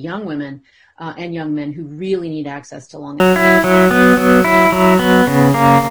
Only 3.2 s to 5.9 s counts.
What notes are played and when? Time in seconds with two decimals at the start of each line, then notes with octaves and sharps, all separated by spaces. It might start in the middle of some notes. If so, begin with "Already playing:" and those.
Already playing: F#3
3.36 E4
3.64 F#3
3.91 B3
4.17 F#3
4.45 E4
4.72 F#3
4.99 B3
5.27 C#3
5.54 A#3